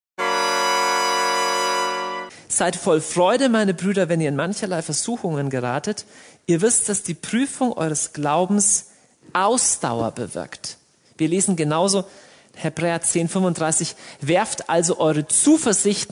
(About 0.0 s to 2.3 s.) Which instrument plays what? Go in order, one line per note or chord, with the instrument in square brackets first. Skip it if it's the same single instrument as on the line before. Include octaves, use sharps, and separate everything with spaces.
[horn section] F#3 A#3 D4 B5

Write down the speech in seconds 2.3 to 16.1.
Seid voll Freude, meine Brüder, wenn ihr in mancherlei Versuchungen geratet. Ihr wisst, dass die Prüfung eures Glaubens Ausdauer bewirkt. Wir lesen genauso Hebräer 10, 35. Werft also eure Zuversicht